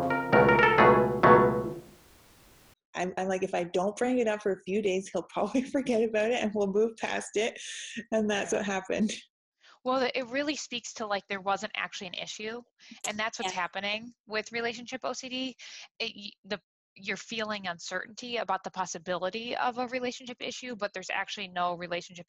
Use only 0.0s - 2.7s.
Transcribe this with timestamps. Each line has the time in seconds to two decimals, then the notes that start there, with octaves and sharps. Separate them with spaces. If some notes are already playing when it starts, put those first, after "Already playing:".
Already playing: F2 C#3 F3
0.10 A#4
0.33 C#2 B2 F#3 A3 A#4
0.49 A#4
0.59 A#4
0.63 A4
0.78 C#2 B2 F#3 A3 G#4
1.23 C#2 B2 F#3 A3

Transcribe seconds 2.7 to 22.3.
I'm, I'm like, if I don't bring it up for a few days, he'll probably forget about it and we'll move past it. And that's what happened. Well, it really speaks to like there wasn't actually an issue, and that's what's yeah. happening with relationship OCD. It, the you're feeling uncertainty about the possibility of a relationship issue, but there's actually no relationship